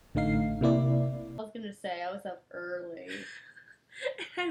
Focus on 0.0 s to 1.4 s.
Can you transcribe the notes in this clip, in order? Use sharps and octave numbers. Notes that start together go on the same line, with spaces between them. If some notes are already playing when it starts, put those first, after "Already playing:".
A1 D3 A3 D#4 F5 C7
C3 A#3 E4 D5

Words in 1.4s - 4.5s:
was gonna say I was up early. I